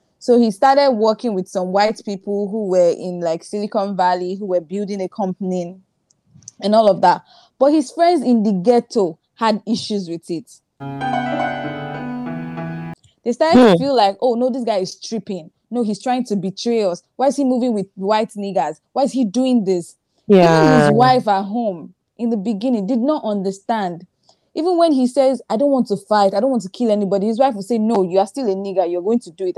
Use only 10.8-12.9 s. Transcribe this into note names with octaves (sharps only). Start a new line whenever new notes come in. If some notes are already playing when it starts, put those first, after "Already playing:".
Already playing: C#3
B3 G5
F#5
E5
D4
F#5
D3
B3
E3
E3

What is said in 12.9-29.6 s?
they started to Hmm. feel like oh no this guy is tripping no he's trying to betray us why is he moving with white niggers why is he doing this even Yeah. his wife at home in the beginning did not understand. Even when he says, I don't want to fight, I don't want to kill anybody, his wife will say, No, you are still a nigger, you're going to do it,